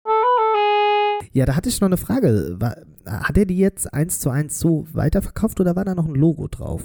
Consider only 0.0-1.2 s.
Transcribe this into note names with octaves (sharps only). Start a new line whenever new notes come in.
A4
B4
A4
G#4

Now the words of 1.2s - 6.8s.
Ja, da hatte ich noch eine Frage. War, hat er die jetzt eins zu eins so weiterverkauft oder war da noch ein Logo drauf?